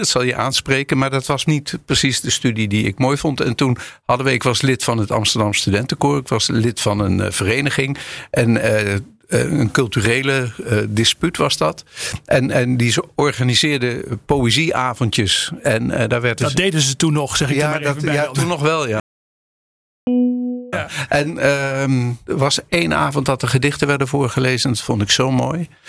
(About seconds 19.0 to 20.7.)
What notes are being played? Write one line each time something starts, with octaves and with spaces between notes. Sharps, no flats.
B3